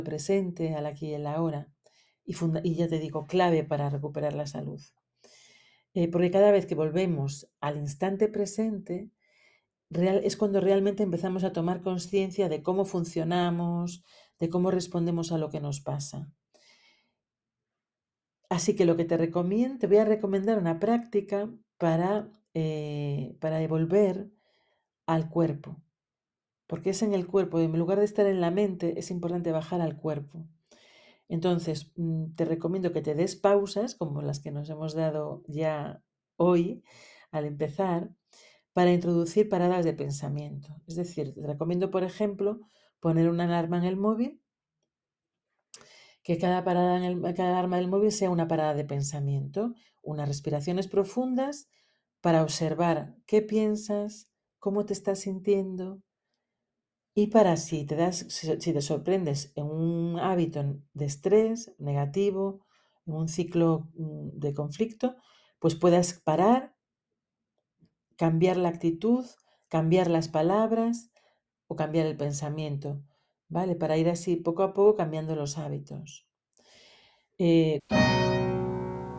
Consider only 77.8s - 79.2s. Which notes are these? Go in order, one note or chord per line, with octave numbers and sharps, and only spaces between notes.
C#2 B2 F#3 D#5